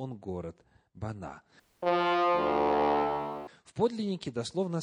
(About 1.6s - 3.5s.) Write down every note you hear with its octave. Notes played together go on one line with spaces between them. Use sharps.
F3
D2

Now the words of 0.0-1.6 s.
он город Бана.